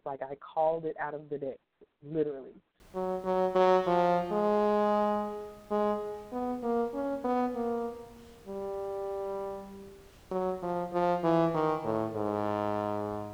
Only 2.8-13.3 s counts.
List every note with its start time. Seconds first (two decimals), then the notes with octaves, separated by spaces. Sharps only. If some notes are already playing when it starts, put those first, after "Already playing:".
2.95 F#3
3.25 F#3
3.55 F#3
3.87 F3
4.32 G#3
5.71 G#3
6.32 B3
6.63 A#3
6.93 C#4
7.24 B3
7.55 A#3
8.47 G3
10.31 F#3
10.62 F3
10.93 F3
11.24 E3
11.54 D#3
11.85 A2
12.16 G#2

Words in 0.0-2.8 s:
like I called it out of the deck, literally.